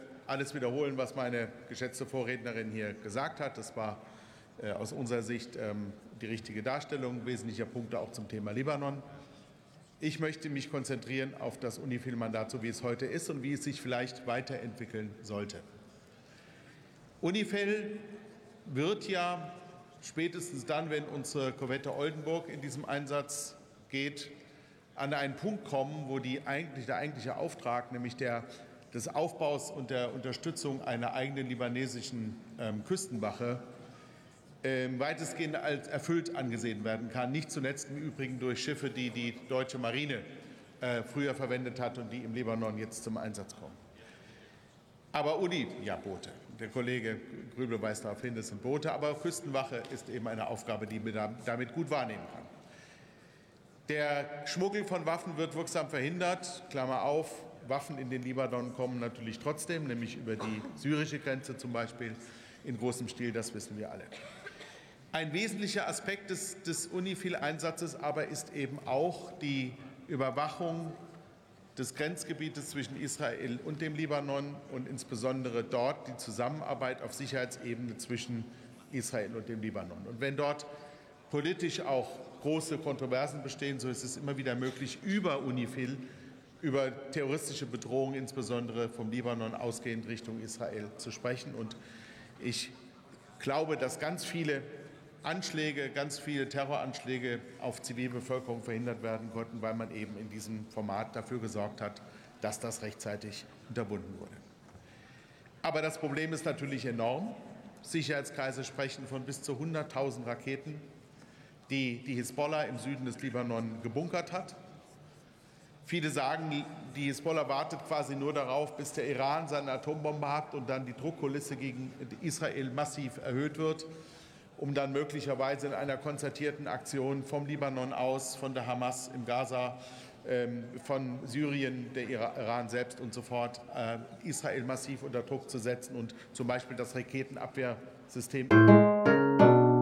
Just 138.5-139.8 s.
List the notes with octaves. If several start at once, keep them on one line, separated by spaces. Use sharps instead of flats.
A2 C5
G#3
C#3 A#4
B2 D4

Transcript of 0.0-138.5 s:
alles wiederholen, was meine geschätzte Vorrednerin hier gesagt hat. Das war äh, aus unserer Sicht ähm, die richtige Darstellung wesentlicher Punkte auch zum Thema Libanon. Ich möchte mich konzentrieren auf das UNIFIL-Mandat, so wie es heute ist und wie es sich vielleicht weiterentwickeln sollte. UNIFIL wird ja spätestens dann, wenn unsere Korvette Oldenburg in diesem Einsatz geht, an einen Punkt kommen, wo eigentlich, der eigentliche Auftrag, nämlich der des Aufbaus und der Unterstützung einer eigenen libanesischen ähm, Küstenwache, ähm, weitestgehend als erfüllt angesehen werden kann. Nicht zuletzt im Übrigen durch Schiffe, die die deutsche Marine äh, früher verwendet hat und die im Libanon jetzt zum Einsatz kommen. Aber Uni, ja, Boote. Der Kollege Grübel weist darauf hin, es sind Boote, aber Küstenwache ist eben eine Aufgabe, die man damit gut wahrnehmen kann. Der Schmuggel von Waffen wird wirksam verhindert. Klammer auf, Waffen in den Libanon kommen natürlich trotzdem, nämlich über die syrische Grenze zum Beispiel in großem Stil, das wissen wir alle. Ein wesentlicher Aspekt des, des UNIFIL-Einsatzes aber ist eben auch die Überwachung des Grenzgebietes zwischen Israel und dem Libanon und insbesondere dort die Zusammenarbeit auf Sicherheitsebene zwischen Israel und dem Libanon. Und wenn dort politisch auch große Kontroversen bestehen, so ist es immer wieder möglich, über UNIFIL, über terroristische Bedrohungen, insbesondere vom Libanon ausgehend Richtung Israel, zu sprechen. Und ich glaube, dass ganz viele Anschläge, ganz viele Terroranschläge auf Zivilbevölkerung verhindert werden konnten, weil man eben in diesem Format dafür gesorgt hat, dass das rechtzeitig unterbunden wurde. Aber das Problem ist natürlich enorm. Sicherheitskreise sprechen von bis zu 100.000 Raketen, die die Hisbollah im Süden des Libanon gebunkert hat. Viele sagen, die Hisbollah wartet quasi nur darauf, bis der Iran seine Atombombe hat und dann die Druckkulisse gegen Israel massiv erhöht wird um dann möglicherweise in einer konzertierten Aktion vom Libanon aus, von der Hamas im Gaza, ähm, von Syrien, der Iran selbst und so fort, äh, Israel massiv unter Druck zu setzen und zum Beispiel das Raketenabwehrsystem